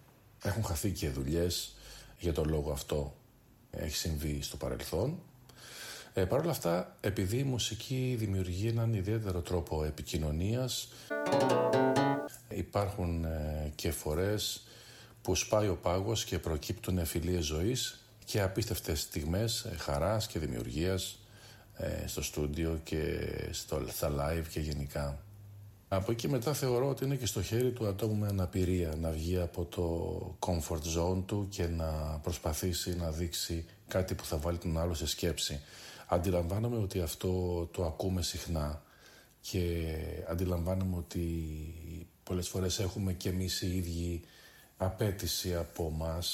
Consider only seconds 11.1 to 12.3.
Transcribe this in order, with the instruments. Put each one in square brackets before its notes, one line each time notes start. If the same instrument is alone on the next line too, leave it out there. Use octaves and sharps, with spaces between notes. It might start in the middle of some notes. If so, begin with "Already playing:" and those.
Already playing: [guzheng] A3 D4
F#3
[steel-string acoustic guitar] C#3
C3
[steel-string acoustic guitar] B2 [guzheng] A3
[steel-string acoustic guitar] C3 [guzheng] G4
[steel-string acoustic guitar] C#3 [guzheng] D4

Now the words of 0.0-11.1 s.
Έχουν χαθεί και δουλειές για τον λόγο αυτό. Έχει συμβεί στο παρελθόν. Ε, Παρ' όλα αυτά, επειδή η μουσική δημιουργεί έναν ιδιαίτερο τρόπο επικοινωνίας,